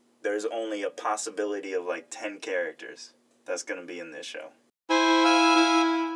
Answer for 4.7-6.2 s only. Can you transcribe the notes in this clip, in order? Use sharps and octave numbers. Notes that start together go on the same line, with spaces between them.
E4 C5 G#5
F5 G#5 E6
E4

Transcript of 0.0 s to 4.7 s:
there's only a possibility of like 10 characters that's going to be in this show.